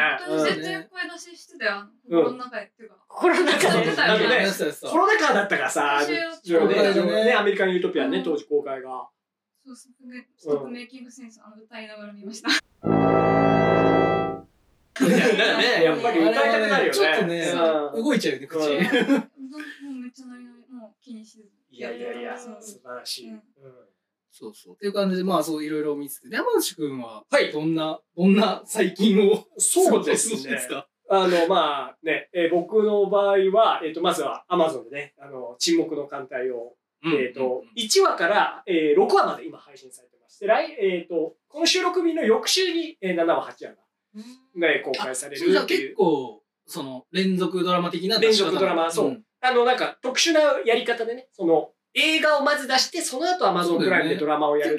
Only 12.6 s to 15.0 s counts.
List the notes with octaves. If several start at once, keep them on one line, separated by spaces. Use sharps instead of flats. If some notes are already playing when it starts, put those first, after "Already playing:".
A1 F#2 G4 E5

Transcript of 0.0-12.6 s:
あ本当にうん絶対声出ししてたよ。心の中で。っていうか、心ねコロナ禍だったからさ、ねアメリカンユートピアね、うん当時公開が。そう、ストップメイキングセンス、あの歌いながら見ました。